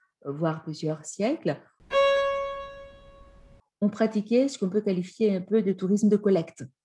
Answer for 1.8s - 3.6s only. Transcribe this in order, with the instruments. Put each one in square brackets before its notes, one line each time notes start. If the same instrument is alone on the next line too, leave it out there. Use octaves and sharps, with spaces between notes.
[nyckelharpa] C#5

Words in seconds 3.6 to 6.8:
ont pratiqué ce qu'on peut qualifier un peu de tourisme de collecte.